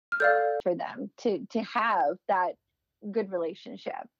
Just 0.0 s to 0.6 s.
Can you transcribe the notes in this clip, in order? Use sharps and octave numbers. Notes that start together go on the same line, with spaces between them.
F6
A4 D5 F5 G6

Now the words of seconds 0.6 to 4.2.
for them to to have that good relationship